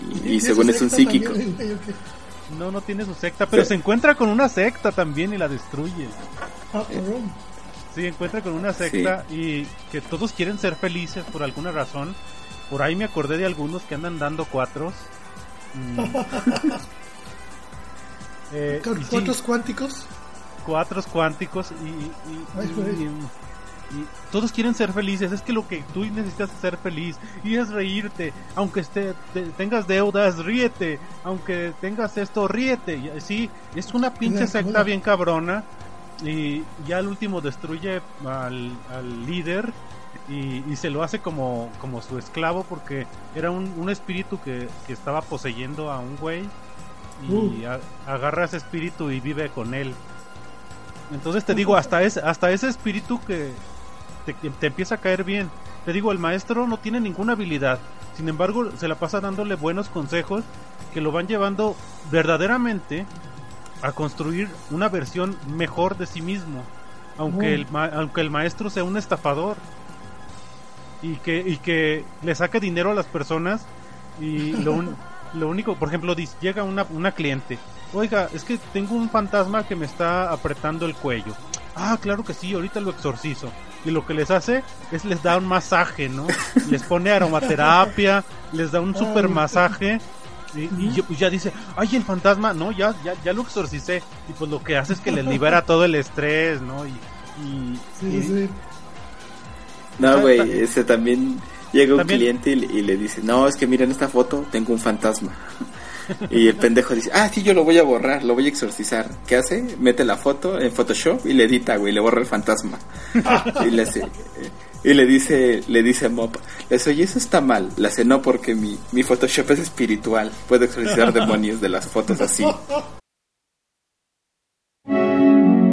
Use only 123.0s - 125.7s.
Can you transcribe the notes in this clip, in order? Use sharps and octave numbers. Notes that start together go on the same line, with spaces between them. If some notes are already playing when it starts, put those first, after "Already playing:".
G#3 C#4 F#4 E5
F#3 A#3